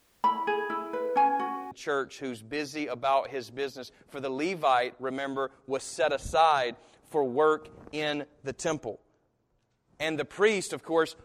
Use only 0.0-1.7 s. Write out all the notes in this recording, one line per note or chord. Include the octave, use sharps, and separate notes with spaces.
E4 B5
G#4
E4
B4
C#4 G#5
F#4